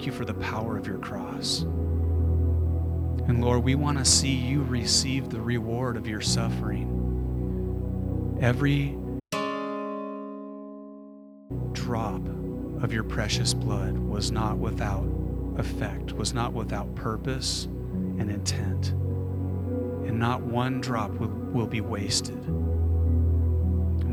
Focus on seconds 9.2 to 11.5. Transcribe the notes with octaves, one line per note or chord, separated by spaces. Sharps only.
G#3 C#4 D5